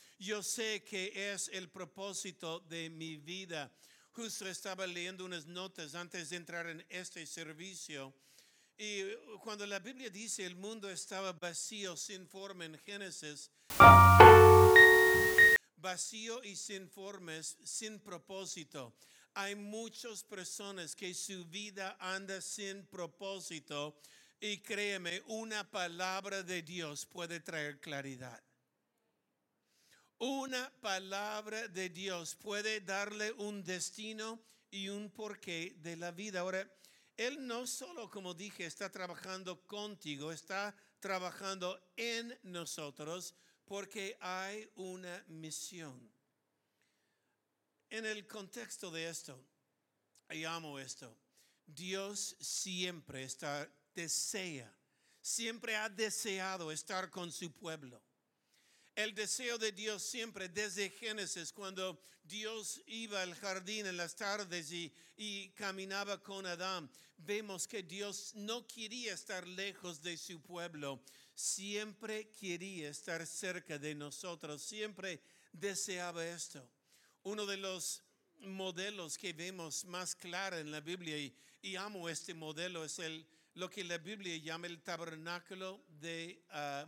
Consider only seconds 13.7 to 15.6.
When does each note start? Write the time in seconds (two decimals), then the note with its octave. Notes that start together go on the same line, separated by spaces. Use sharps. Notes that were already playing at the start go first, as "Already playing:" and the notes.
13.80 F#2 F5 A#5 D6 F6
14.20 F#4 A4
14.76 A#6
15.38 A#6